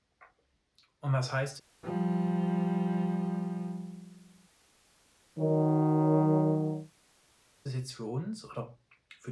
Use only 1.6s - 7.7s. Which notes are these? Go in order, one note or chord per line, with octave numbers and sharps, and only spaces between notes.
F3 G3
D#3 F#3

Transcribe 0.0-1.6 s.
Und was heißt